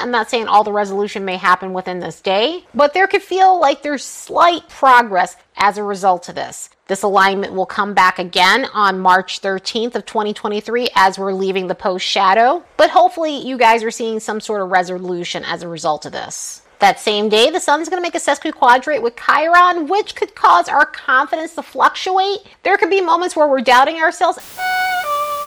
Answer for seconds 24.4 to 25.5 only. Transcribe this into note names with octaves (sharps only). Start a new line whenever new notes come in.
F#5
D5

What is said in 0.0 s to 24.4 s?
I'm not saying all the resolution may happen within this day, but there could feel like there's slight progress as a result of this. This alignment will come back again on March 13th of 2023 as we're leaving the post shadow. But hopefully you guys are seeing some sort of resolution as a result of this. That same day, the sun's going to make a sesquiquadrate with Chiron, which could cause our confidence to fluctuate. There could be moments where we're doubting ourselves.